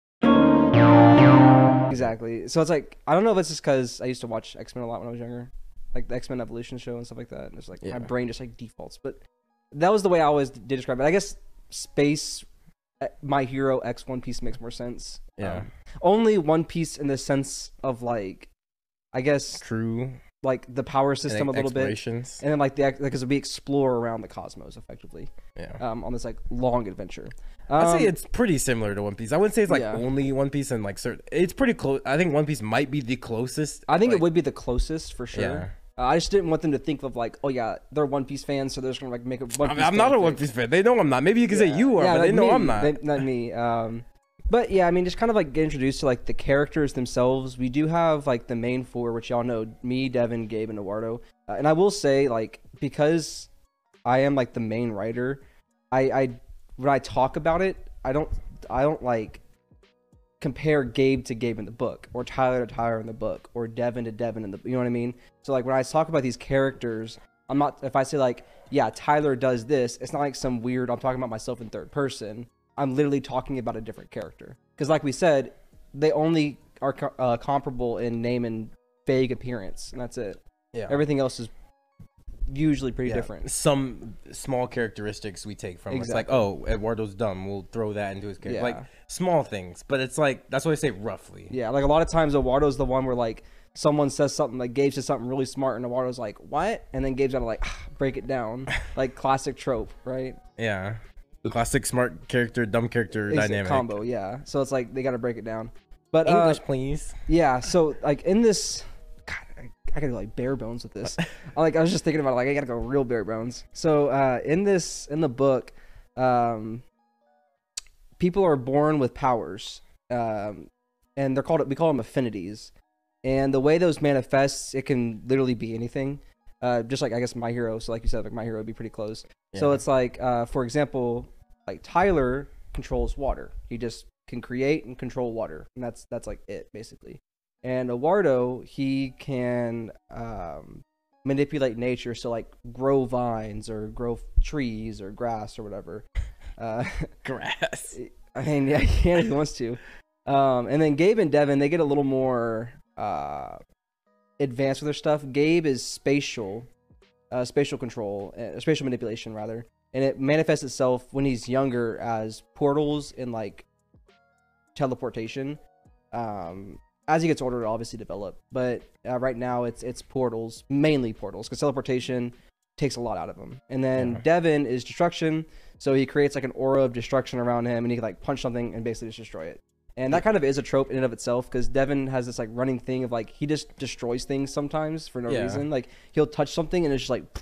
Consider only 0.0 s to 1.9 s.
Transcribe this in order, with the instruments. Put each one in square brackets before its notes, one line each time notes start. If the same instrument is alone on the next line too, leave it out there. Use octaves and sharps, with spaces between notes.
[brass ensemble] D2 F3 D#4 [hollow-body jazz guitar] A#3 C#4 C#5
[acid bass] A#2 [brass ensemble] F3 F#3 D4
[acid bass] C3 [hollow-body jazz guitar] D#4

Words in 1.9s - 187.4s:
Exactly. So it's like I don't know if it's just because I used to watch X Men a lot when I was younger, like the X Men Evolution show and stuff like that. And it's like Yeah. my brain just like defaults. But that was the way I always did describe it. I guess space, my hero X One Piece makes more sense. Yeah. Um, only One Piece in the sense of like, I guess True. like the power system a little bit, and then like the because we explore around the cosmos effectively Yeah. um, on this like long adventure. I'd Um, say it's pretty similar to One Piece. I wouldn't say it's like yeah. only One Piece and like certain. It's pretty close. I think One Piece might be the closest. I think like- it would be the closest for sure. Yeah. Uh, I just didn't want them to think of like, oh yeah, they're One Piece fans, so they're just gonna like make a One Piece. mean, I'm not a One. Piece fan. They know I'm not. Maybe you can say you are, Yeah, but they know me. I'm not. They, not me. Um, but yeah, I mean, just kind of like get introduced to like the characters themselves. We do have like the main four, which y'all know: me, Devin, Gabe, and Eduardo. Uh, and I will say, like, because I am like the main writer, I, I when I talk about it, I don't, I don't like compare Gabe to Gabe in the book, or Tyler to Tyler in the book, or Devin to Devin in the. You know what I mean? So like when I talk about these characters, I'm not. If I say like, yeah, Tyler does this, it's not like some weird. I'm talking about myself in third person. I'm literally talking about a different character. Because like we said, they only are uh, comparable in name and vague appearance, and that's it. yeah. Everything else is usually pretty Yeah, different. Some small characteristics we take from it. it's like, oh, Eduardo's dumb. We'll throw that into his character. Yeah. Like small things, but it's like that's what I say roughly. Yeah, like a lot of times Eduardo's the one where like someone says something like Gabe says something really smart and Eduardo's like, What? And then Gabe's gotta like break it down. like classic trope, right? Yeah. Classic smart character, dumb character It's a dynamic. combo, yeah. So it's like they gotta break it down. But uh, English, please. Yeah, so like in this, I, gotta go like bare bones with this. I, like I was just thinking about it, like I gotta go real bare bones. So uh, in this in the book, um, people are born with powers, um, and they're called we call them affinities. And the way those manifests, it can literally be anything. Uh, just like I guess my hero. So like you said, like my hero would be pretty close. So it's like, uh, for example, like Tyler controls water. He just can create and control water, and that's that's like it basically. And Eduardo, he can um, manipulate nature, so like grow vines or grow trees or grass or whatever. Uh, grass. I mean, yeah, he can if he wants to. Um, and then Gabe and Devin, they get a little more uh, advanced with their stuff. Gabe is spatial, uh, spatial control, uh, spatial manipulation rather, and it manifests itself when he's younger as portals and like teleportation. Um, as he gets older, it'll obviously develop, but uh, right now it's it's portals, mainly portals, because teleportation takes a lot out of him. And then Yeah. Devin is destruction, so he creates like an aura of destruction around him, and he can like punch something and basically just destroy it. And that kind of is a trope in and of itself because Devin has this like running thing of like he just destroys things sometimes for no Yeah. reason. Like he'll touch something and it's just like